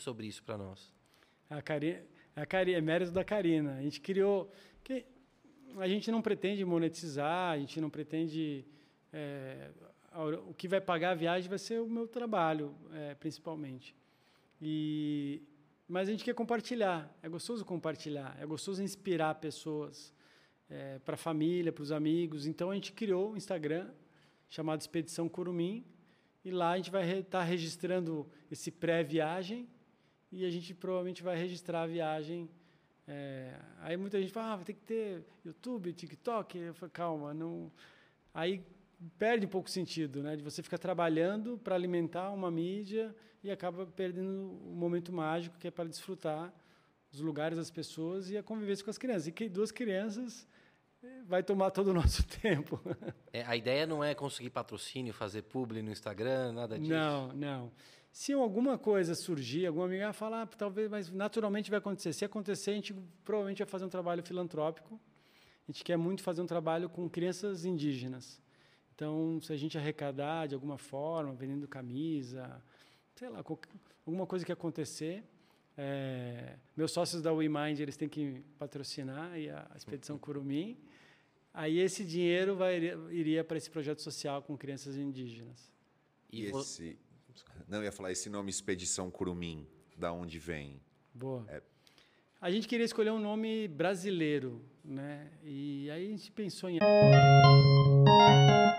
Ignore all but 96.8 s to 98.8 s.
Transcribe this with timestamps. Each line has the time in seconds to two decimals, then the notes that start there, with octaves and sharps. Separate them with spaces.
96.81 G#3 D#5
97.02 C#3
97.13 F5
97.23 C#3
97.44 C#3 C6
97.65 C#3
97.86 C#3
98.07 G#3 A#5
98.20 F5
98.27 C#3 F#5
98.48 G#3 F5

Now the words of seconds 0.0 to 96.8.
sobre isso para nós. A Karina, a Karina, é mérito da Karina. A gente criou... Que a gente não pretende monetizar, a gente não pretende... É, o que vai pagar a viagem vai ser o meu trabalho, é, principalmente. E mas a gente quer compartilhar. É gostoso compartilhar, é gostoso inspirar pessoas, é, para a família, para os amigos. Então a gente criou um Instagram chamado Expedição Curumim e lá a gente vai estar tá registrando esse pré-viagem e a gente provavelmente vai registrar a viagem. É, aí muita gente fala, ah, ter que ter YouTube, TikTok. Eu falo, calma, não. Aí perde um pouco o sentido, né? De você ficar trabalhando para alimentar uma mídia e acaba perdendo o momento mágico que é para desfrutar os lugares, as pessoas e a convivência com as crianças. E que duas crianças vai tomar todo o nosso tempo. É, a ideia não é conseguir patrocínio, fazer publi no Instagram, nada disso. Não, não. Se alguma coisa surgir, alguma amiga vai falar, ah, talvez, mas naturalmente vai acontecer. Se acontecer, a gente provavelmente vai fazer um trabalho filantrópico. A gente quer muito fazer um trabalho com crianças indígenas. Então, se a gente arrecadar de alguma forma, vendendo camisa, sei lá, alguma coisa que acontecer, é, meus sócios da WeMind, eles têm que patrocinar e a Expedição Curumim. Aí esse dinheiro vai, iria para esse projeto social com crianças indígenas. E esse... Não, ia falar esse nome Expedição Curumim, da onde vem? Boa. É... A gente queria escolher um nome brasileiro, né? E aí a gente pensou em